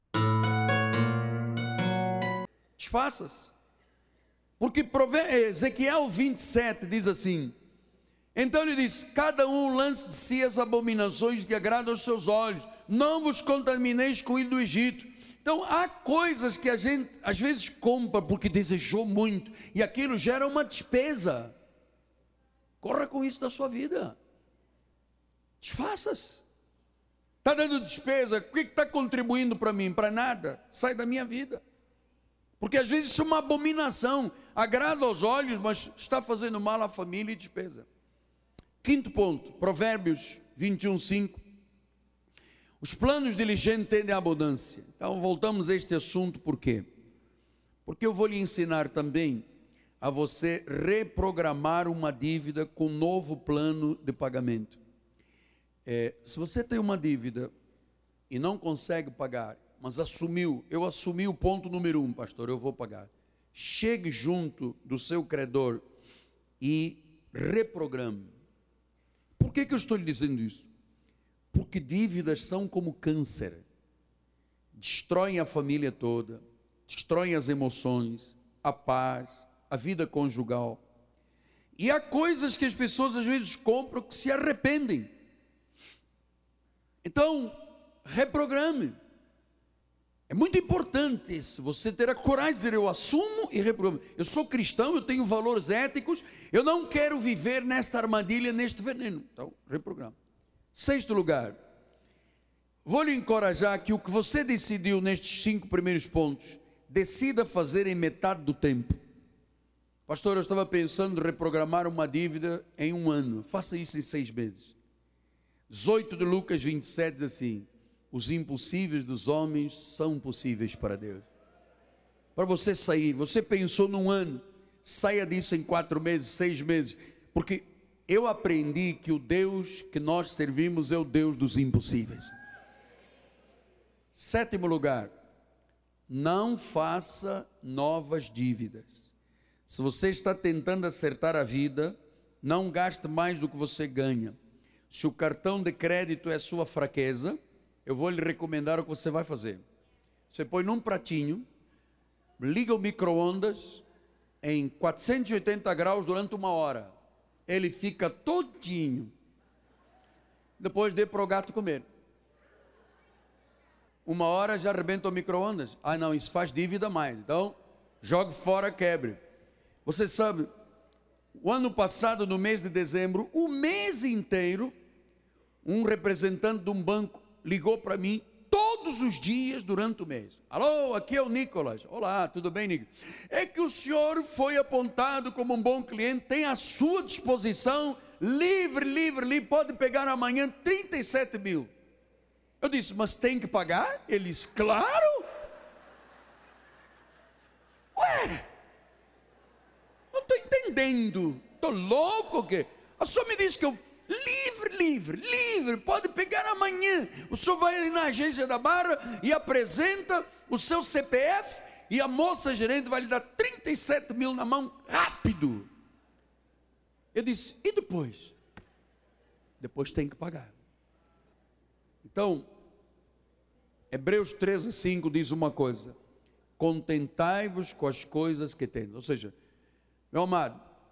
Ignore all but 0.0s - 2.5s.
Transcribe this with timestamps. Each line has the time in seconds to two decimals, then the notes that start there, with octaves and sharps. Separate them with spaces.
0.14 A2
0.43 F#5
0.68 C#5
0.93 A#2
1.57 F#5
1.78 F#3
2.22 B5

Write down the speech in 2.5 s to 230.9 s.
desfaça-se. Porque Ezequiel 27 diz assim: então ele diz: Cada um lance de si as abominações que agradam aos seus olhos, não vos contamineis com o do Egito. Então há coisas que a gente às vezes compra porque desejou muito, e aquilo gera uma despesa. Corra com isso da sua vida. Desfaça-se. Está dando despesa, o que está contribuindo para mim? Para nada. Sai da minha vida. Porque às vezes isso é uma abominação, agrada aos olhos, mas está fazendo mal à família e despesa. Quinto ponto, Provérbios 21, 5. Os planos diligentes tendem à abundância. Então voltamos a este assunto, por quê? Porque eu vou lhe ensinar também a você reprogramar uma dívida com um novo plano de pagamento. É, se você tem uma dívida e não consegue pagar, mas assumiu, eu assumi o ponto número um, pastor, eu vou pagar. Chegue junto do seu credor e reprograme por que, que eu estou lhe dizendo isso? Porque dívidas são como câncer, destroem a família toda, destroem as emoções, a paz, a vida conjugal. E há coisas que as pessoas às vezes compram que se arrependem. Então, reprograme. É muito importante isso, você ter a coragem de dizer: Eu assumo e reprogramo. Eu sou cristão, eu tenho valores éticos, eu não quero viver nesta armadilha, neste veneno. Então, reprograma. Sexto lugar, vou lhe encorajar que o que você decidiu nestes cinco primeiros pontos, decida fazer em metade do tempo. Pastor, eu estava pensando em reprogramar uma dívida em um ano. Faça isso em seis meses. 18 de Lucas 27 diz assim: os impossíveis dos homens são possíveis para Deus. Para você sair, você pensou num ano, saia disso em quatro meses, seis meses, porque eu aprendi que o Deus que nós servimos é o Deus dos impossíveis. Sétimo lugar, não faça novas dívidas. Se você está tentando acertar a vida, não gaste mais do que você ganha. Se o cartão de crédito é sua fraqueza, eu vou lhe recomendar o que você vai fazer. Você põe num pratinho, liga o micro-ondas em 480 graus durante uma hora. Ele fica todinho. Depois dê para o gato comer. Uma hora já arrebenta o micro-ondas. Ah, não, isso faz dívida mais. Então, jogue fora, quebre. Você sabe, o ano passado, no mês de dezembro, o mês inteiro, um representante de um banco ligou para mim todos os dias durante o mês. Alô, aqui é o Nicolas. Olá, tudo bem, Nicolas? É que o senhor foi apontado como um bom cliente, tem à sua disposição, livre, livre, livre, pode pegar amanhã 37 mil. Eu disse, mas tem que pagar? Ele disse, claro. Ué, não estou entendendo. Estou louco o quê? A senhora me disse que eu Livre, livre, livre, pode pegar amanhã. O senhor vai ali na agência da barra e apresenta o seu CPF e a moça gerente vai lhe dar 37 mil na mão, rápido. Eu disse, e depois? Depois tem que pagar. Então, Hebreus 13, 5 diz uma coisa: contentai-vos com as coisas que tens. Ou seja, meu amado,